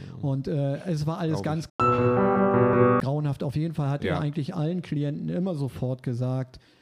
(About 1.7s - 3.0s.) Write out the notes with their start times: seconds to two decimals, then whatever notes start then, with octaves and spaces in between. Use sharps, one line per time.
1.80 B2 E6
1.98 B2
2.17 G3
2.35 G3
2.54 B2
2.73 B2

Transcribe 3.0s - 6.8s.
grauenhaft. Auf jeden Fall hat Ja. er eigentlich allen Klienten immer sofort gesagt,